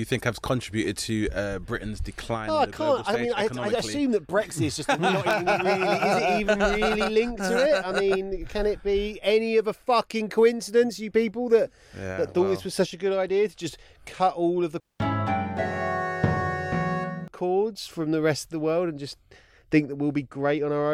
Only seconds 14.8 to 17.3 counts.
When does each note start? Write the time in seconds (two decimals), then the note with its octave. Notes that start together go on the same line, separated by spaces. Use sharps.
15.00 G#2 C#4 E4 C#5
15.26 F#2 C3 G#3 D4 G5
15.57 E2 F#4 C#5 E5
16.23 F2 D3
16.72 E3 F#3 A#3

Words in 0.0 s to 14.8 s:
you think has contributed to uh, Britain's decline Oh, I can't. I mean, I, I assume that Brexit is just not even really. Is it even really linked to it? I mean, can it be any of a fucking coincidence, you people that Yeah, that thought well. this was such a good idea to just cut all of the